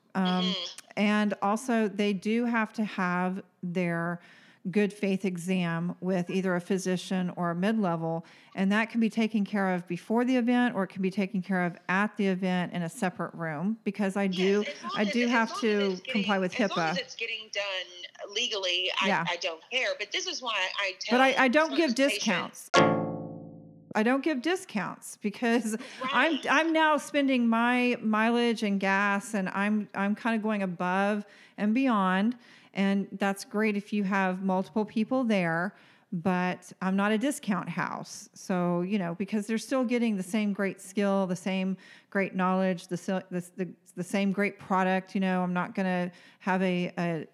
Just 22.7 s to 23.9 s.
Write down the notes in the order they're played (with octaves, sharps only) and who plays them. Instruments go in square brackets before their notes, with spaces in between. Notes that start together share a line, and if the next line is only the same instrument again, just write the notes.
[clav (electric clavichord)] A1 D3 F3 C#5 F5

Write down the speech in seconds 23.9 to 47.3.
I don't give discounts because I'm I'm now spending my mileage and gas and I'm I'm kind of going above and beyond. And that's great if you have multiple people there, but I'm not a discount house. So, you know, because they're still getting the same great skill, the same great knowledge, the the, the, the same great product, you know, I'm not going to have a a,